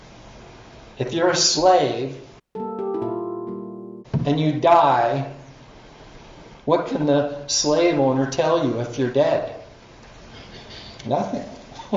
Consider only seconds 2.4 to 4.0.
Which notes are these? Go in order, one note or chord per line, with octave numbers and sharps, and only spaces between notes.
G3 A#3 A4
G4
E4
A#2 F4
G3 A#3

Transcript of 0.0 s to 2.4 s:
If you're a slave